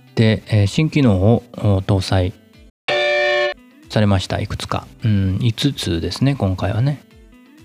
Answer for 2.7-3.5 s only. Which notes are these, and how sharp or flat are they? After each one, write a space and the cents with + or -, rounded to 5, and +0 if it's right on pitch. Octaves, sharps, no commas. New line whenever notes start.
F#4 -30 D5 +0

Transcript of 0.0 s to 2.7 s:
て、えー新機能を搭載